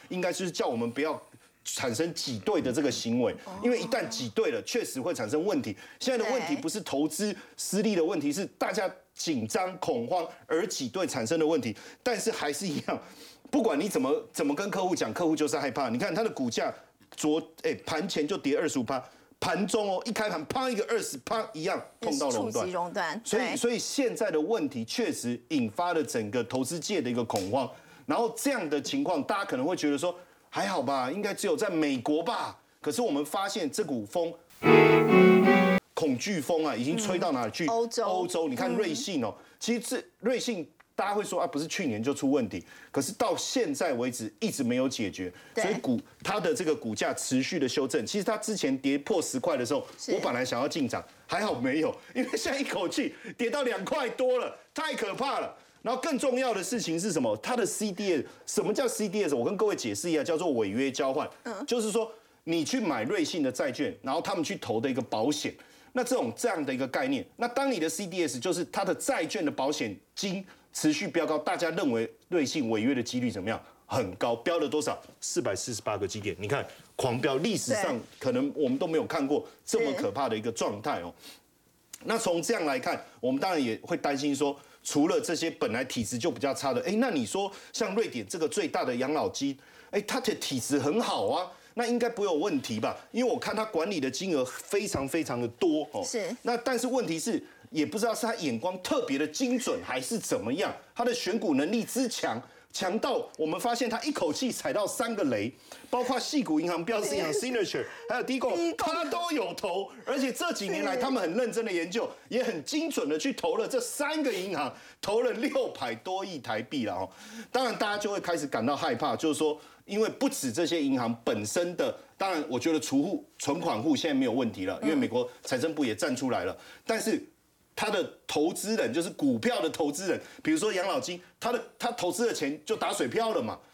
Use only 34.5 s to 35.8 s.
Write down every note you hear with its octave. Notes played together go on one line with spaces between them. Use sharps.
D#3 A#3 E4 F#4 G#4 A4
F#3 A3 C4 F#4
F#3 G#3 B3 G4 C#5